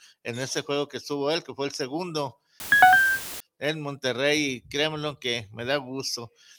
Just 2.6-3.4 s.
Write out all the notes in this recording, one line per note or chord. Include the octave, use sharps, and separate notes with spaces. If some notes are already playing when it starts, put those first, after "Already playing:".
G#6
F#5
G6